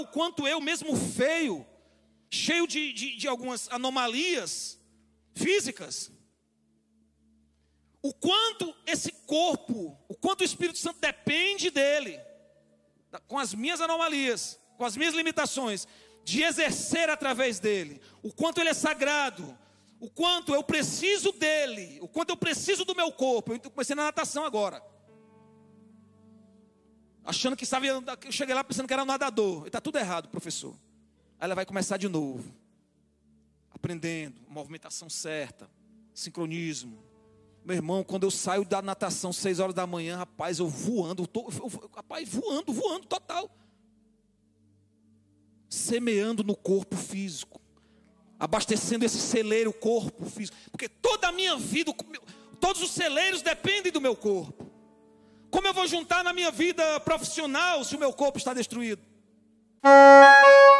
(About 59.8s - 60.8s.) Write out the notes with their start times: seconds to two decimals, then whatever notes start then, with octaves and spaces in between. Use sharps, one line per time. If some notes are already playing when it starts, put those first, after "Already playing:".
59.85 C#4
60.22 G#5
60.43 C#5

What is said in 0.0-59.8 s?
o quanto eu mesmo feio, cheio de, de, de algumas anomalias físicas. O quanto esse corpo, o quanto o Espírito Santo depende dele, com as minhas anomalias, com as minhas limitações, de exercer através dele, o quanto ele é sagrado, o quanto eu preciso dele, o quanto eu preciso do meu corpo. Eu comecei na natação agora. Achando que estava. Eu cheguei lá pensando que era nadador. Está tudo errado, professor. Aí ela vai começar de novo. Aprendendo, movimentação certa, sincronismo. Meu irmão, quando eu saio da natação seis horas da manhã, rapaz, eu voando, eu tô, eu, rapaz, voando, voando total. Semeando no corpo físico. Abastecendo esse celeiro corpo físico. Porque toda a minha vida, todos os celeiros dependem do meu corpo. Como eu vou juntar na minha vida profissional se o meu corpo está destruído?